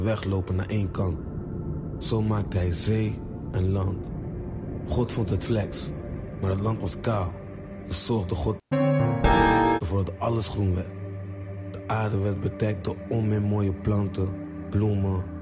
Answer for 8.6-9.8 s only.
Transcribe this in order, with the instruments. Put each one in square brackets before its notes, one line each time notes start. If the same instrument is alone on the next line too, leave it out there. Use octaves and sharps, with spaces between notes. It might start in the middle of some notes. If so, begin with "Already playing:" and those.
[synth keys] D3 C4 C#5
A#2
[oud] G3 A#3 [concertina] D#4 A4 G#5 [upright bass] E4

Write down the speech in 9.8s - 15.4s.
ervoor dat alles groen werd. De aarde werd bedekt door onmeer mooie planten, bloemen,